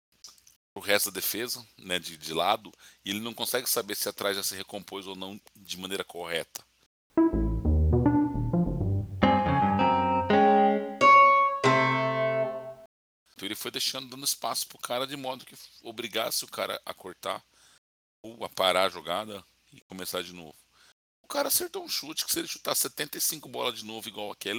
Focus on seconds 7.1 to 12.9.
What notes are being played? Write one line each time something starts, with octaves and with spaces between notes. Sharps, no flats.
E4
A1
D#2
B2
D4
D#1
F3
F#1
G2
G2 C4 G#5
F2 C#3
G2
F#2 C4 A#5
G#3 C#4 G5
C#5
C3 A3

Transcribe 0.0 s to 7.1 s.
o resto da defesa, né, de, de lado, e ele não consegue saber se atrás já se recompôs ou não de maneira correta.